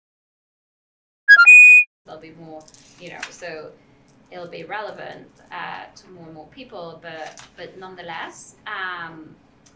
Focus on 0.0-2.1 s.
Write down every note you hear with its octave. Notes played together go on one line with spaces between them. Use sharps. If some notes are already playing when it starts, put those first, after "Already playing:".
G#6
F6
D#7